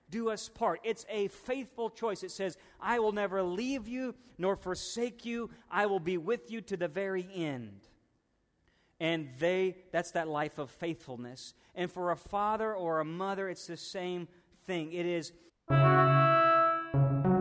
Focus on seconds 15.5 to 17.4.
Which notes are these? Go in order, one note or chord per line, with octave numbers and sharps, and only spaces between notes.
C#3 E4
F#4
E4
C#3
F#3